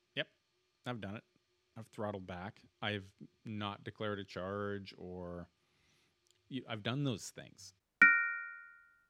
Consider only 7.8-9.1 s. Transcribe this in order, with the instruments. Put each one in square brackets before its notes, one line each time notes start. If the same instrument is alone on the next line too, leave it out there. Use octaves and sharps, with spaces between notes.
[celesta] F6 F#6 A#6 D7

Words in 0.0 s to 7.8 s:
Yep, I've done it. I've throttled back. I've not declared a charge, or you- I've done those things.